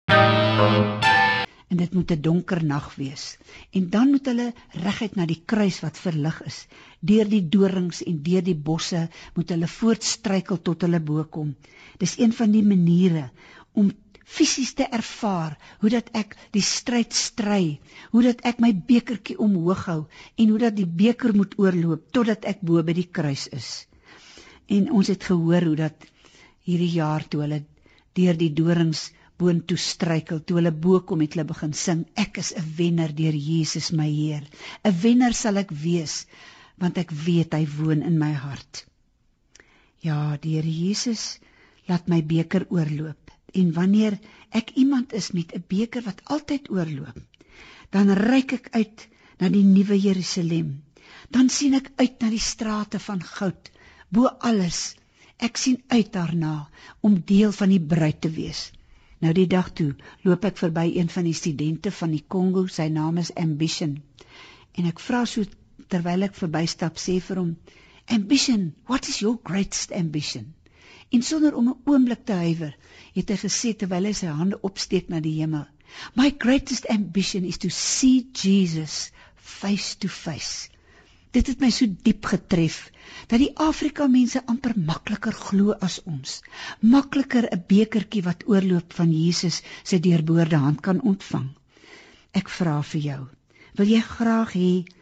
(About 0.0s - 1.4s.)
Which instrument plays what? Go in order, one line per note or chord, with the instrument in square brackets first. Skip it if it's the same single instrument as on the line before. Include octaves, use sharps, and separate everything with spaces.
[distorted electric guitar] A2 [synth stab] G3 D#4
[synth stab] G#2
[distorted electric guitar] B4 F5 [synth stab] G5 A5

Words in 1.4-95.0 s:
En dit moet 'n donker nag wees. En dan moet hulle reguit na die kruis wat verlig is. Deur die dorings en deur die bosse moet hulle voortstruikel tot hulle bo kom. Dis een van die maniere om fisies te ervaar hoe dat ek die stryd stry, hoe dat ek my bekertjie omhoog hou en hoe dat die beker moet oorloop totdat ek bo by die kruis is. En ons het gehoor hoe dat hierdie jaar toe hulle deur die dorings boontoe struikel, toe hulle bo kom het hulle begin sing, ek is 'n wenner deur Jesus my Heer. 'n Wenner sal ek wees want ek weet hy woon in my hart. Ja, die Here Jesus laat my beker oorloop en wanneer ek iemand is met 'n beker wat altyd oorloop, dan reik ek uit na die nuwe Jerusalem. Dan sien ek uit na die strate van goud, bo alles. Ek sien uit daarna om deel van die bruid te wees. Nou die dag toe loop ek verby een van die studente van die Kongo, sy naam is Ambition. En ek vra so terwyl ek verbystap sê vir hom, "Ambition, what is your greatest ambition?" En sonder om 'n oomblik te huiwer, het hy gesê terwyl hy sy hande opsteek na die hemel: "My greatest ambition is to see Jesus face to face." Dit het my so diep getref dat die Afrika mense amper makliker glo as ons. Makliker 'n bekertjie wat oorloop van Jesus se deurboorde hand kan ontvang. Ek vra vir jou, wil jy graag hê